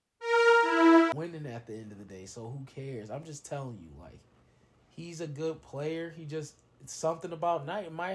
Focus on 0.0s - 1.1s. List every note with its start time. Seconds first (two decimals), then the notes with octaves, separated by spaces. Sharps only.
0.20 A#4
0.61 E4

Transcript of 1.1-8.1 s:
winning at the end of the day. So who cares? I'm just telling you, like, he's a good player. He just it's something about night. It might